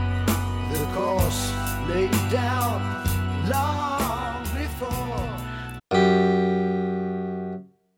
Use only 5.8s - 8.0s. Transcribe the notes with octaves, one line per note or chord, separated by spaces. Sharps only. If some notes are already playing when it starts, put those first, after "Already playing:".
F#2 G4